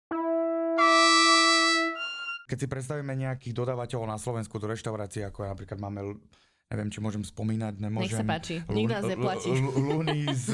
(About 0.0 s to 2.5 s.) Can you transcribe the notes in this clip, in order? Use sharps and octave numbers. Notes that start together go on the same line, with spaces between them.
E4
E5 D6
F6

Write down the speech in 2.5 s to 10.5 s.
Keď si predstavíme nejakých dodávateľov na Slovensku do reštaurácií, ako napríklad máme neviem, či môžem spomínať, nemôžem. Nech sa páči, nikto nás neplatí. Luny,